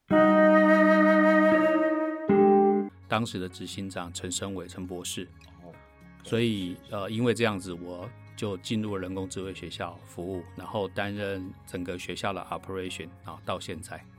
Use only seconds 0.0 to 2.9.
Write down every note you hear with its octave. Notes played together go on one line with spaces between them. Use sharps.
G3 D#4 F#4
E4 C#5
G#3 D4 G4 A4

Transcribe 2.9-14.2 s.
当时的执行长陈生伟陈博士。哦，所以呃，因为这样子，我就进入了人工智慧学校服务，然后担任整个学校的 operation 啊，到现在